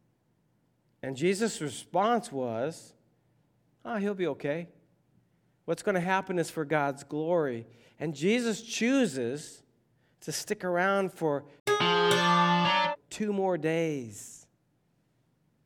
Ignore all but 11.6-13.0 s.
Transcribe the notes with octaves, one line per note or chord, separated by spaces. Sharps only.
G#4
F3
D4
C#5 A#5